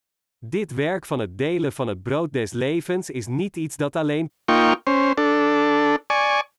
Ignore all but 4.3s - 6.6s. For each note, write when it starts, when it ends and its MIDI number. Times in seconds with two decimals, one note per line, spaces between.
4.48 4.73 58
4.48 4.73 63
4.48 4.73 65
4.48 4.73 79
4.48 4.73 85
4.87 5.13 61
4.87 5.13 72
5.18 5.96 62
5.18 5.96 69
6.10 6.41 74
6.10 6.41 80
6.10 6.41 85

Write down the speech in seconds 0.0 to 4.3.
Dit werk van het delen van het brood des levens is niet iets dat alleen